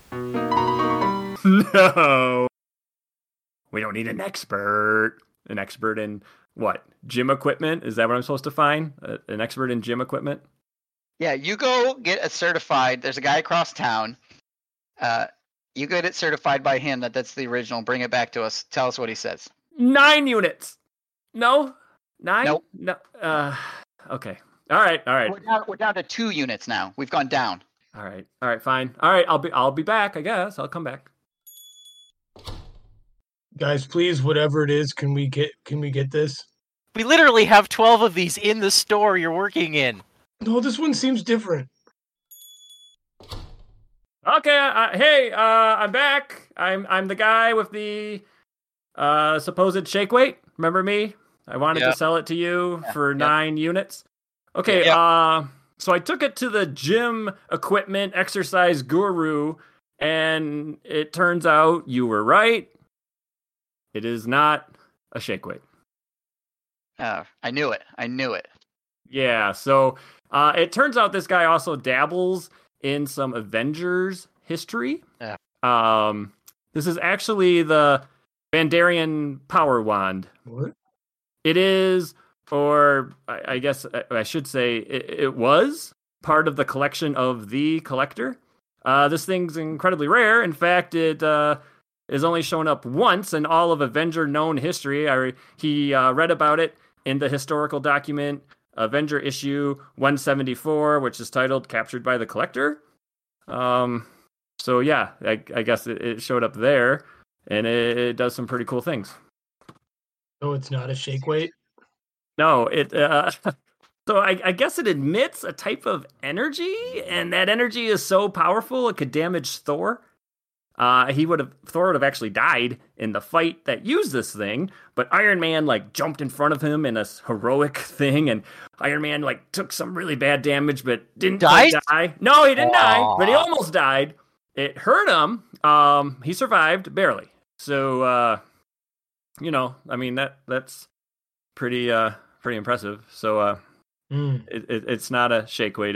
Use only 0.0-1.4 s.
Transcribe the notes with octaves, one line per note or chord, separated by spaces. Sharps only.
B2
A#3 D#4
B5
B2 A#5
B5
A#3 D#4 C#6
C#6
G3 B5